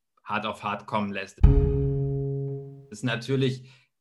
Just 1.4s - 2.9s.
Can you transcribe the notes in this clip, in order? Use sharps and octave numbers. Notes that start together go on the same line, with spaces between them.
C#3